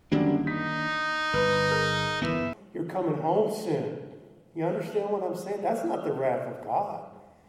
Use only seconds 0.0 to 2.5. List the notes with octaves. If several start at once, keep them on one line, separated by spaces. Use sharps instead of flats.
F#2 D3 D#3 G3 A#3 D4
D#4 B6
G1 B4
G#4 A#4
G1 D#2 E3 B3 E5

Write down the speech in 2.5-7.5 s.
You're coming home soon. You understand what I'm saying? That's not the wrath of God.